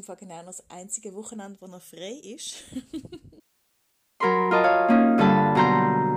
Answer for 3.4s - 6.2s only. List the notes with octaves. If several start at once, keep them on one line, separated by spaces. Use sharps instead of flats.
F#3 A#4 B5 C6
F4 A#4 D#5 A5
C#5 F5
A#3 C#4 D#4
G2 D3 G3 A4 A5 B5
B2 F#3 A#5 C6 G6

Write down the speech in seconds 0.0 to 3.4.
Fall genau das einzige Wochenende, wo noch frei ist.